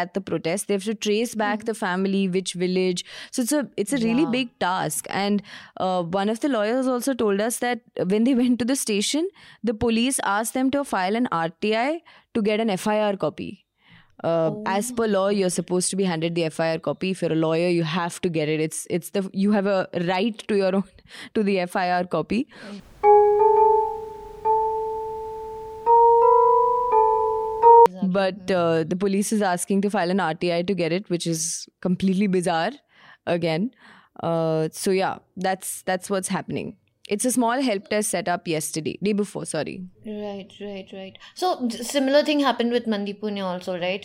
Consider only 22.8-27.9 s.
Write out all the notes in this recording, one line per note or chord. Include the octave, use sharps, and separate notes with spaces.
G#4 G#5
A4 A5
A4 A5
A4 A5
A#4 A#5
B4 B5
A4 A5
A#4 A#5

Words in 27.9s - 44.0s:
but uh, the police is asking to file an rti to get it which is completely bizarre again uh, so yeah that's that's what's happening it's a small help desk set up yesterday day before sorry Right, right, right. So similar thing happened with Mandeep Punia also, right?